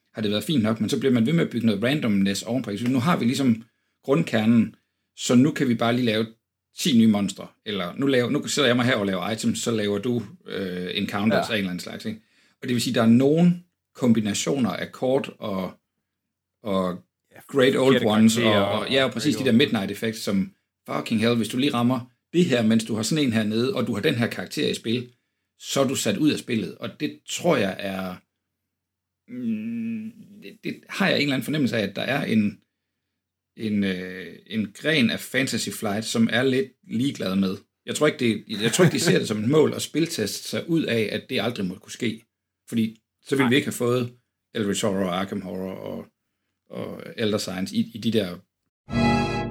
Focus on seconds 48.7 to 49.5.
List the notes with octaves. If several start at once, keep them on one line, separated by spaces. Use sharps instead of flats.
G1 G2 A#2 E5 G#5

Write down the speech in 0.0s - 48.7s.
har det været fint nok, men så bliver man ved med at bygge noget randomness ovenpå. Nu har vi ligesom grundkernen, så nu kan vi bare lige lave 10 nye monstre, eller nu, laver, nu sidder jeg mig her og laver items, så laver du øh, encounters ja. Af en eller anden slags. Ikke? Og det vil sige, at der er nogle kombinationer af kort og, og Great Old Ones, og, og, ja, og præcis de der Midnight Effects, som fucking hell, hvis du lige rammer det her, mens du har sådan en hernede, og du har den her karakter i spil, så er du sat ud af spillet. Og det tror jeg er... Mm, det, det har jeg en eller anden fornemmelse af, at der er en, en, øh, en gren af Fantasy Flight, som er lidt ligeglad med. Jeg tror ikke, det, jeg tror ikke de ser det som et mål at spilteste sig ud af, at det aldrig må kunne ske. Fordi så ville vi ikke have fået Eldritch Horror og Arkham Horror og, og Elder Science i, i de der